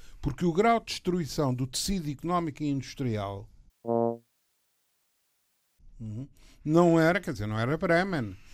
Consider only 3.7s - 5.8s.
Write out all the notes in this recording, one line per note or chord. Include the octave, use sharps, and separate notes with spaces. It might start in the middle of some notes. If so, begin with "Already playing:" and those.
A#2